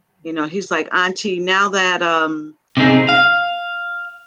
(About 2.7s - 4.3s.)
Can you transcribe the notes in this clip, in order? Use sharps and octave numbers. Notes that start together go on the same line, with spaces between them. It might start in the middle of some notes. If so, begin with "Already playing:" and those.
C3 C4 D#4 G#4
F5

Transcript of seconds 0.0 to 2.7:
you know, he's like, Auntie, now that um,